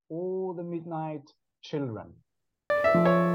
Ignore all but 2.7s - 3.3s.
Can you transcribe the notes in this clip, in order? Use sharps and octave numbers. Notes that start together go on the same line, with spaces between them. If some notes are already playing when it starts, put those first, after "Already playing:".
Already playing: D5
E5
F3
C#5